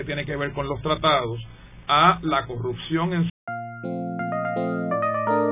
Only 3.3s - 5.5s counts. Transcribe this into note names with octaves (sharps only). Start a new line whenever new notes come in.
A#2 F5
F3 A3 C4
A#2 F5
D#5
F5
F3 A3 C4
A2 D5
D#5
D5
A3 D4 A#4